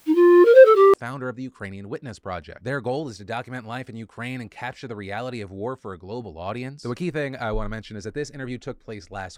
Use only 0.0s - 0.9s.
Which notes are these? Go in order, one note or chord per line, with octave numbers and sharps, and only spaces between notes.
D#4
F4
A#4
C5
A4
G4